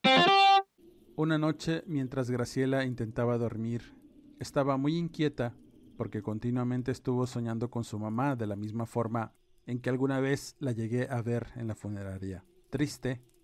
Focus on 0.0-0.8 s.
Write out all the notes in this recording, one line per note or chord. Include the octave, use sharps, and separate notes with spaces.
C4
F4
G4